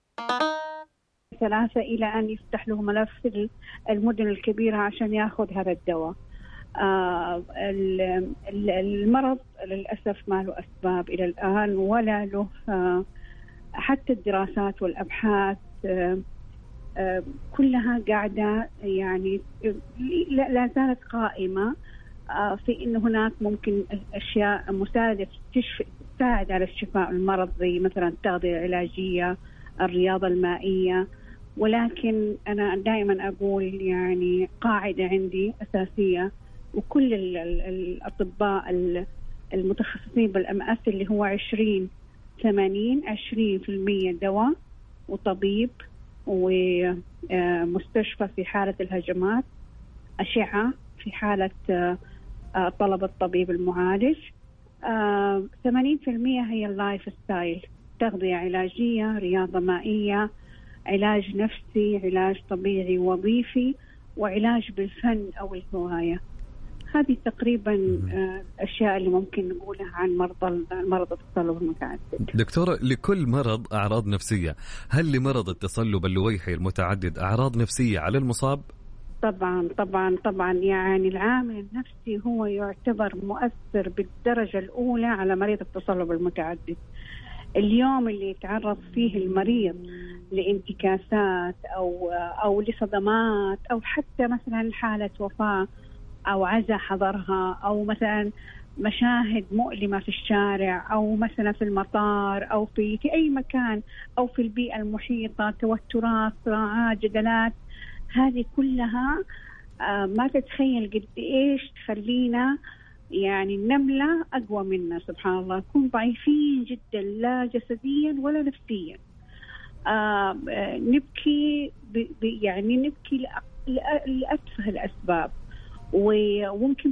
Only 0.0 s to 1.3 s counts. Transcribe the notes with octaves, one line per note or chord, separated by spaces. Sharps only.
A#3
B3
D#4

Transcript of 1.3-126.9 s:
ثلاثة إلى أن يفتح له ملف المدن الكبيرة عشان ياخذ هذا الدواء. آه المرض للأسف ما له أسباب إلى الآن ولا له آه حتى الدراسات والأبحاث آه آه كلها قاعدة يعني لا زالت قائمة آه في انه هناك ممكن أشياء مساعدة تشفي تساعد على الشفاء المرض زي مثلا التغذية العلاجية الرياضة المائية. ولكن أنا دائما أقول يعني قاعدة عندي أساسية وكل الأطباء المتخصصين بال MS اللي هو 20 80 20% دواء وطبيب ومستشفى في حالة الهجمات أشعة في حالة طلب الطبيب المعالج. 80% هي ال lifestyle تغذية علاجية رياضة مائية علاج نفسي علاج طبيعي وظيفي وعلاج بالفن أو الهواية هذه تقريبا الاشياء اللي ممكن نقولها عن مرضى مرض التصلب المتعدد. دكتورة لكل مرض أعراض نفسية، هل لمرض التصلب اللويحي المتعدد أعراض نفسية على المصاب؟ طبعا طبعا طبعا يعني العامل النفسي هو يعتبر مؤثر بالدرجة الأولى على مريض التصلب المتعدد. اليوم اللي يتعرض فيه المريض لانتكاسات أو أو لصدمات أو حتى مثلا حالة وفاة أو عزا حضرها أو مثلا مشاهد مؤلمة في الشارع أو مثلا في المطار أو في في أي مكان أو في البيئة المحيطة توترات صراعات جدلات هذه كلها آه ما تتخيل قد إيش تخلينا يعني النمله أقوى منا سبحان الله. نكون ضعيفين جدا لا جسديا ولا نفسيا. آه نبكي يعني نبكي لأتفه الأسباب وممكن